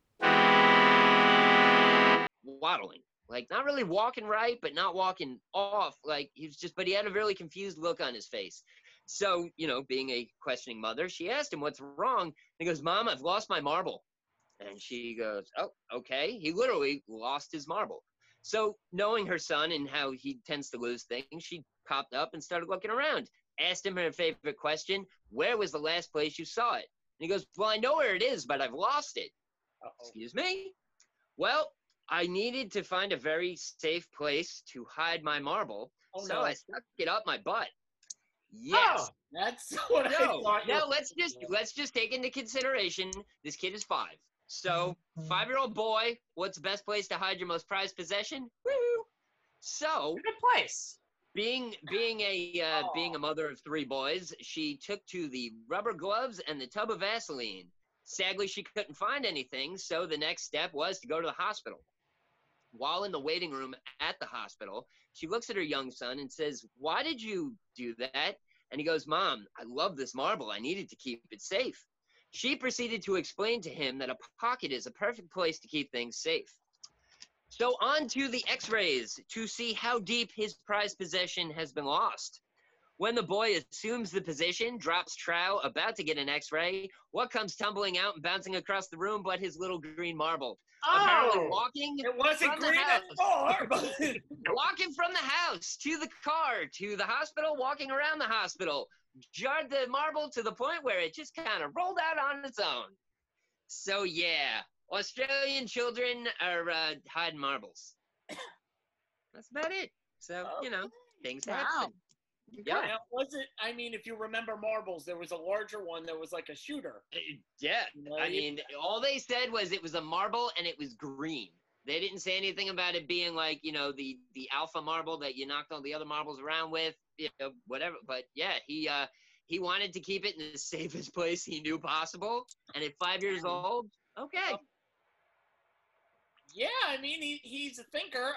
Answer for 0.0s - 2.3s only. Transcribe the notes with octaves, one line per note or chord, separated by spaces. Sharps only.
E3 G#3 B3 C4 F#4 G4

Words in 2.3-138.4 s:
waddling like not really walking right, but not walking off. Like he was just, but he had a really confused look on his face. So, you know, being a questioning mother, she asked him what's wrong. And he goes, Mom, I've lost my marble. And she goes, Oh, okay. He literally lost his marble. So, knowing her son and how he tends to lose things, she popped up and started looking around. Asked him her favorite question Where was the last place you saw it? And he goes, Well, I know where it is, but I've lost it. Uh-oh. Excuse me? Well, I needed to find a very safe place to hide my marble, Oh, so no. I stuck it up my butt. Yes. Oh, That's what I No, thought. you no, let's just let's just take into consideration this kid is five. So five-year-old boy, what's the best place to hide your most prized possession? Woo! So good place. being being a uh, Aw. being a mother of three boys, she took to the rubber gloves and the tub of Vaseline. Sadly, she couldn't find anything, so the next step was to go to the hospital. While in the waiting room at the hospital, she looks at her young son and says, "Why did you do that?" And he goes, "Mom, I love this marble. I needed to keep it safe." She proceeded to explain to him that a pocket is a perfect place to keep things safe. So on to the x-rays to see how deep his prized possession has been lost. When the boy assumes the position, drops trowel, about to get an x-ray, what comes tumbling out and bouncing across the room but his little green marble? Oh! Apparently Oh, walking It wasn't green at all. walking from the house to the car to the hospital, walking around the hospital, jarred the marble to the point where it just kind of rolled out on its own. So yeah, Australian children are uh, hiding marbles. That's about it. So you know, things Wow. happen. Yeah, Now, was it? I mean, if you remember marbles, there was a larger one that was like a shooter. yeah. You I mean, all they said was it was a marble and it was green. They didn't say anything about it being like you know the the alpha marble that you knocked all the other marbles around with. You know, whatever. But yeah, he uh, he wanted to keep it in the safest place he knew possible. And at five years old, okay. Yeah, I mean he, he's a thinker.